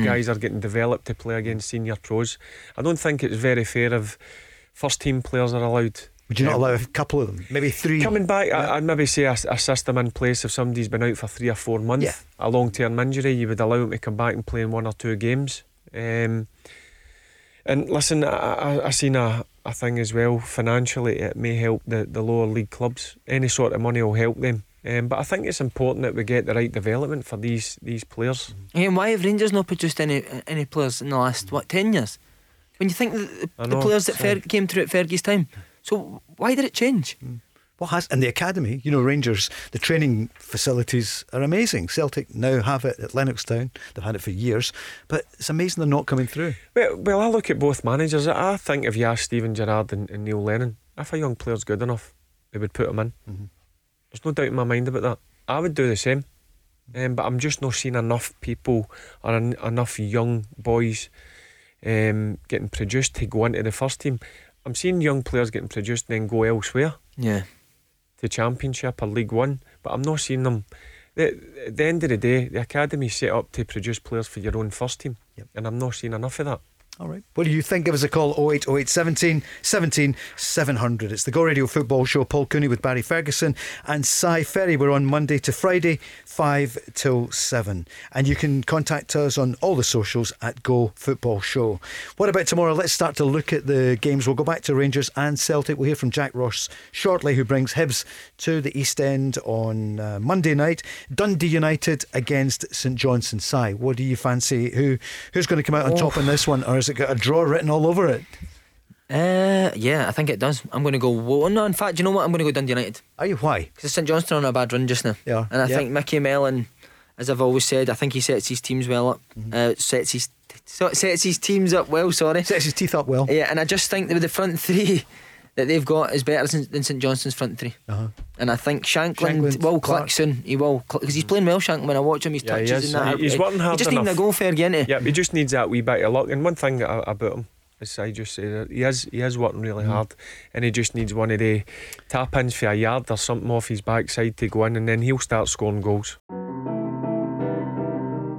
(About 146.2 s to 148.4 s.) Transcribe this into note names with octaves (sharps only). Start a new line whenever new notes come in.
F#3 B3
C3
E3 A3 E4
C3
E3 A3 E4
C3
D#3 G3 B3 E4
C3
D#3 G3 B3 E4
C3
D#3 G3